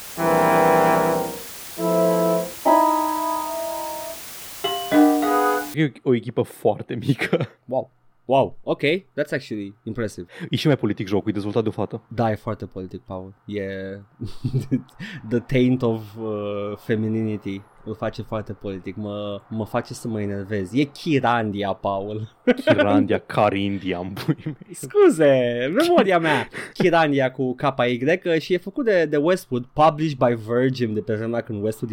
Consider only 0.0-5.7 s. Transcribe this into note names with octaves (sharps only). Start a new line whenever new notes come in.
A#1 E3 G3 B3 C4 A#4
F3 A3 B3 E4
D#4 E4 G#5 B5
G4 F5 F#7
D4 G4 A#4 D#5 F#5
B3 G#4 F5 F#5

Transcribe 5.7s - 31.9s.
că e o echipă foarte mică. Wow. Wow, ok, that's actually impressive. E și mai politic jocul, e dezvoltat de o fată. Da, e foarte politic, Paul. E the taint of uh, femininity. Îl face foarte politic. Mă, mă face să mă enervez. E Chirandia, Paul. Chirandia, Carindia, în pui mei. Scuze, memoria mea. Chirandia cu KY și e făcut de, de Westwood, published by Virgin, de pe vremea când Westwood